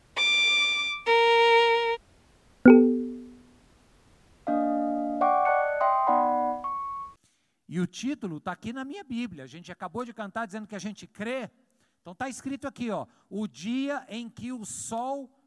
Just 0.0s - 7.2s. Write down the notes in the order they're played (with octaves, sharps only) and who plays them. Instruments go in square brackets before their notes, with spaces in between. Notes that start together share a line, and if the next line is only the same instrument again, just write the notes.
[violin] D6
A#4
[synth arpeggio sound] B3 G4 A4
[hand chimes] A#3 D4 D#5 F5
D5 E5 F#5 G5 C#6 D6
D5 D#5 A5 F#6 C#7
E5 G5 C6 D#6
B3 D#4 D5 F#5 B5
C#6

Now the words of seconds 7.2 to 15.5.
E o título está aqui na minha Bíblia. A gente acabou de cantar dizendo que a gente crê. Então está escrito aqui, ó, o dia em que o sol